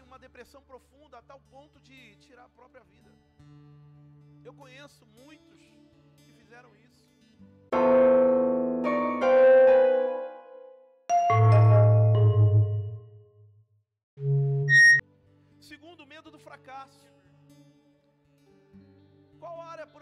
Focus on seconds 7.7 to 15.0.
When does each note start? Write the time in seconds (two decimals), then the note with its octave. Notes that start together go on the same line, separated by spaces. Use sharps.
7.72 E2 F4 A4 C5 E5 C#6
8.84 D#4 D5 C#6
9.21 B4 C5 F5 G5
9.67 B4 G#5
11.10 F5
11.30 A2
11.52 D#5
12.15 G#2
14.19 C#3
14.69 A#6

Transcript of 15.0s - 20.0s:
Segundo, medo do fracasso. Qual área, por